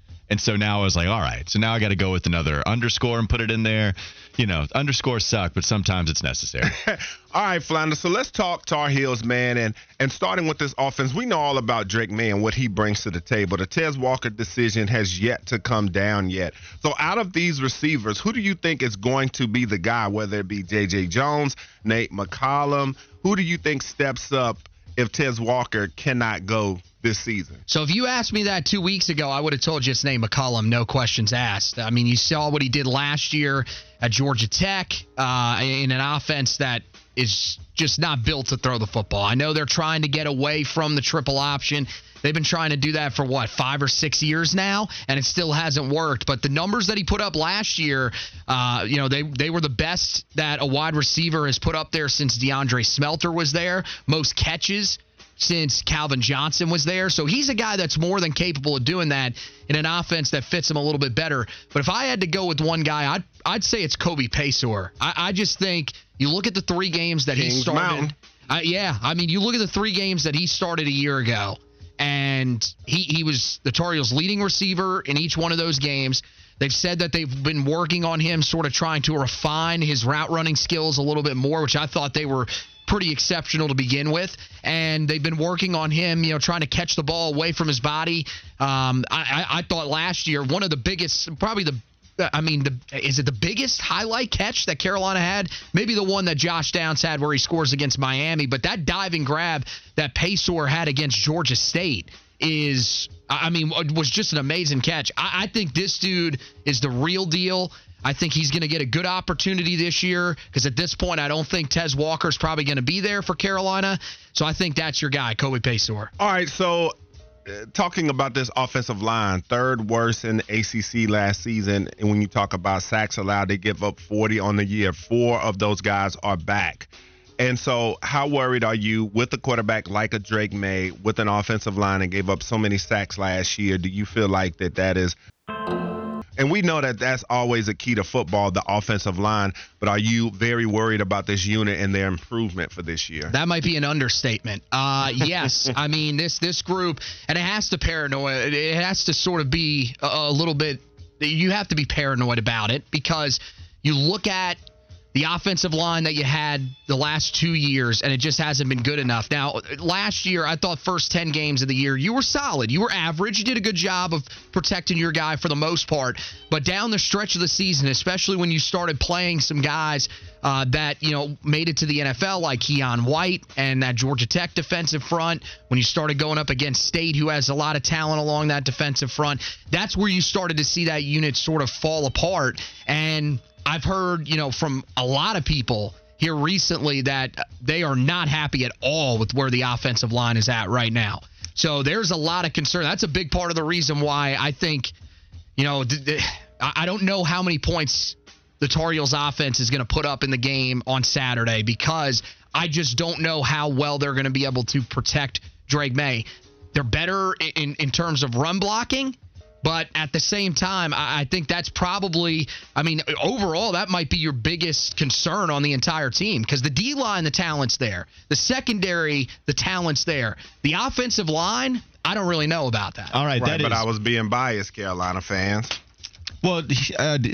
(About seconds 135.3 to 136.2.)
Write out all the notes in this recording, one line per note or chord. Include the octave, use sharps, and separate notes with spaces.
A3 C5
F2 A#2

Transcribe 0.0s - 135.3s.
And so now I was like, all right, so now I got to go with another underscore and put it in there. You know, underscores suck, but sometimes it's necessary. All right, Flounder. So let's talk Tar Heels, man, and and starting with this offense, we know all about Drake Maye and what he brings to the table. The Tez Walker decision has yet to come down yet. So out of these receivers, who do you think is going to be the guy? Whether it be J.J. Jones, Nate McCollum, who do you think steps up if Tez Walker cannot go this season? So if you asked me that two weeks ago, I would have told you his name McCollum, no questions asked. I mean, you saw what he did last year at Georgia Tech uh, in an offense that is just not built to throw the football. I know they're trying to get away from the triple option. They've been trying to do that for what five or six years now, and it still hasn't worked. But the numbers that he put up last year, uh, you know, they they were the best that a wide receiver has put up there since DeAndre Smelter was there. Most catches since Calvin Johnson was there. So he's a guy that's more than capable of doing that in an offense that fits him a little bit better. But if I had to go with one guy, I'd I'd say it's Kobe Paysour. I, I just think you look at the three games that he started. Uh, yeah, I mean, you look at the three games that he started a year ago, and he he was the Tar Heels' leading receiver in each one of those games. They've said that they've been working on him, sort of trying to refine his route running skills a little bit more, which I thought they were pretty exceptional to begin with. And they've been working on him, you know, trying to catch the ball away from his body. Um, I, I, I thought last year one of the biggest, probably the I mean, the, is it the biggest highlight catch that Carolina had? Maybe the one that Josh Downs had where he scores against Miami, but that diving grab that Paysour had against Georgia State is, I mean, was just an amazing catch. I, I think this dude is the real deal. I think he's going to get a good opportunity this year because at this point, I don't think Tez Walker is probably going to be there for Carolina. So I think that's your guy, Kobe Paysour. All right, so uh, talking about this offensive line, third worst in the ACC last season. And when you talk about sacks allowed, they give up 40 on the year. Four of those guys are back. And so, how worried are you with a quarterback like a Drake Maye with an offensive line and gave up so many sacks last year? Do you feel like that that is,